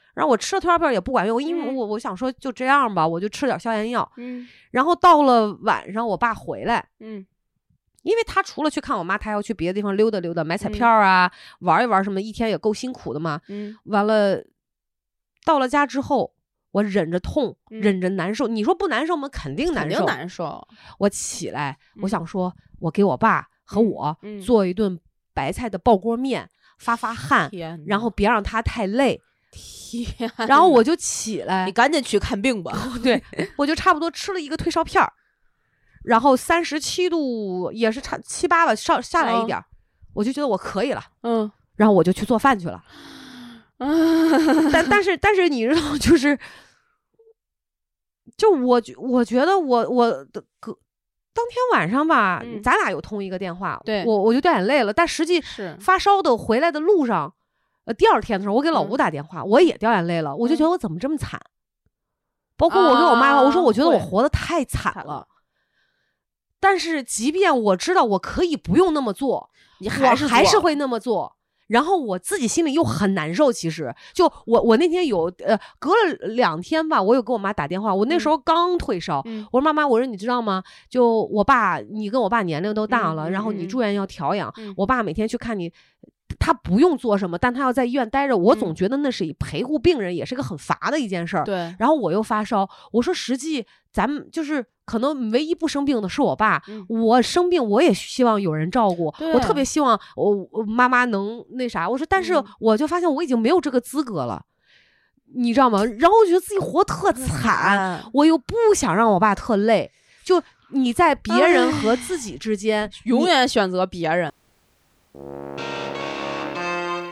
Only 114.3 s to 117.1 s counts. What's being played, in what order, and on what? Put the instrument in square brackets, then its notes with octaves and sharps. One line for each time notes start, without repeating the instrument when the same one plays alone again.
[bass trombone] C#2
[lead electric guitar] G3 A#4
D#4 C#5
[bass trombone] F3 [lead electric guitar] C5